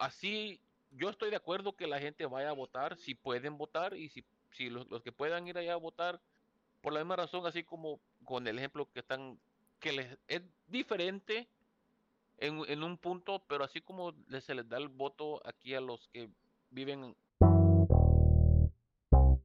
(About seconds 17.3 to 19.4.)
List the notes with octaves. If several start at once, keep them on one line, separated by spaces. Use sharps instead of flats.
F#2 E3
D#1
C2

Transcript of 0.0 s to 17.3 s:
así, yo estoy de acuerdo que la gente vaya a votar si pueden votar y si, si los, los que puedan ir allá a votar por la misma razón, así como con el ejemplo que están, que les es diferente en, en un punto, pero así como se les da el voto aquí a los que viven